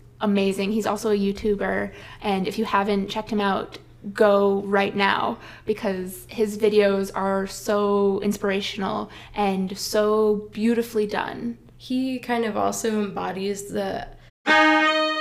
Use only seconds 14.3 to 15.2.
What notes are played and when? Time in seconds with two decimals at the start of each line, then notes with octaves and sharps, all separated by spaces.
14.46 D#4 G#5
14.83 D#5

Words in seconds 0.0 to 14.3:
amazing. He's also a YouTuber, and if you haven't checked him out, go right now because his videos are so inspirational and so beautifully done. He kind of also embodies the